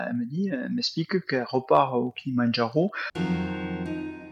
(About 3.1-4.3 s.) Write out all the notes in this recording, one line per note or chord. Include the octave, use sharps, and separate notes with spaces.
F2 D#3 F3 F#3
D#4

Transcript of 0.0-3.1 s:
Elle me dit, elle m'explique qu'elle repart au Kilimanjaro